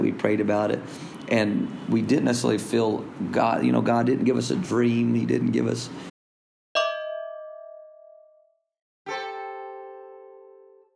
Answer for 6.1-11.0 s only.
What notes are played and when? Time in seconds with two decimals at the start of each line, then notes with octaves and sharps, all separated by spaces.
6.75 D#5 E5 D6
9.06 G4 A4 C5